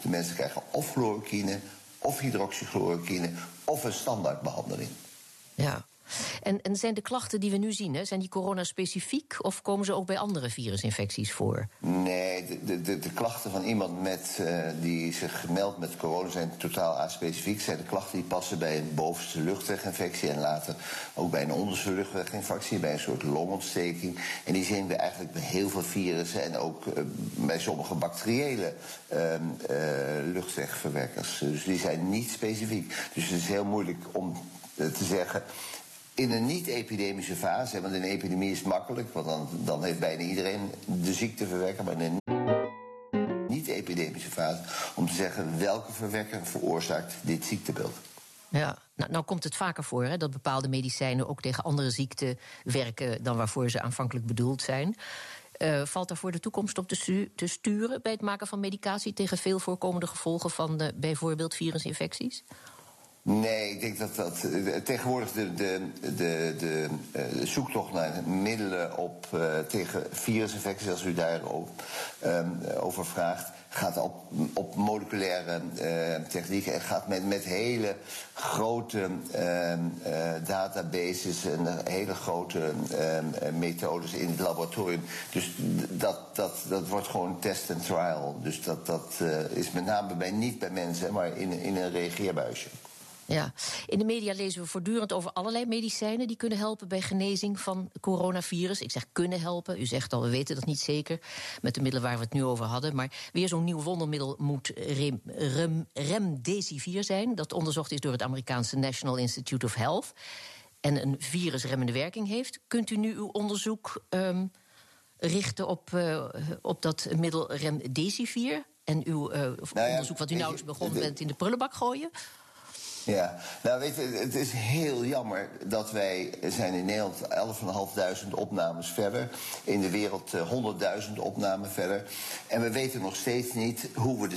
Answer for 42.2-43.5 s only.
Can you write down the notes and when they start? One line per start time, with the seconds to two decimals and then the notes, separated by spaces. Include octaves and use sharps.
42.27 B2 C4 D4 F#4
42.47 C4 G4 A#4 B4 D#5
42.64 B4
43.13 G#3 C4
43.27 F#3 F4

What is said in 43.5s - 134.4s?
niet-epidemische fase, om te zeggen welke verwekker veroorzaakt dit ziektebeeld. Ja, nou, nou komt het vaker voor hè, dat bepaalde medicijnen ook tegen andere ziekten werken dan waarvoor ze aanvankelijk bedoeld zijn. Uh, valt er voor de toekomst op te, sturen bij het maken van medicatie tegen veel voorkomende gevolgen van uh, bijvoorbeeld virusinfecties? Nee, ik denk dat dat tegenwoordig de, de, de, de uh, zoektocht naar middelen op, uh, tegen virusinfecties, als u daarover over vraagt, gaat op, op moleculaire technieken en gaat met, met hele grote uh, databases en hele grote methodes in het laboratorium. Dus dat, dat, dat wordt gewoon test en trial. Dus dat, dat is met name bij, niet bij mensen, maar in, in een reageerbuisje. Ja, in de media lezen we voortdurend over allerlei medicijnen die kunnen helpen bij genezing van coronavirus. Ik zeg kunnen helpen. U zegt al, we weten dat niet zeker met de middelen waar we het nu over hadden. Maar weer zo'n nieuw wondermiddel moet rem, rem, remdesivir zijn. Dat onderzocht is door het Amerikaanse National Institute of Health. En een virusremmende werking heeft. Kunt u nu uw onderzoek um, richten op, uh, op dat middel remdesivir? En uw uh, nou ja, onderzoek wat u nauwelijks begonnen bent in de prullenbak gooien? Ja, nou weet je, het is heel jammer dat wij zijn in Nederland 11.500 opnames verder. In de wereld 100.000 opnamen verder. En we weten nog steeds niet hoe we de